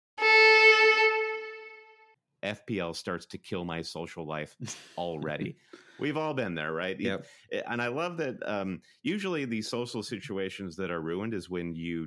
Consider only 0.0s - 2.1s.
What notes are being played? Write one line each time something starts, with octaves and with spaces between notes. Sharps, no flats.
A4